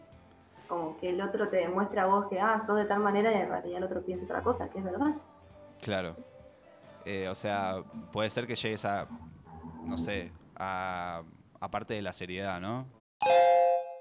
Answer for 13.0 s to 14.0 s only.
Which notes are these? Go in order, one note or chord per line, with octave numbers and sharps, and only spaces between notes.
C5 F5 G#5